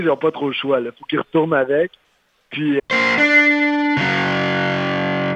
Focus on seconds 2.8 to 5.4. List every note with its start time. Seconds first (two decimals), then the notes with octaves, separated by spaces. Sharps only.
2.91 A#3 C5
3.18 D4
3.97 C#3 F#3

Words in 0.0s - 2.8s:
ils n'ont pas trop le choix. Il faut qu'ils retournent avec. Puis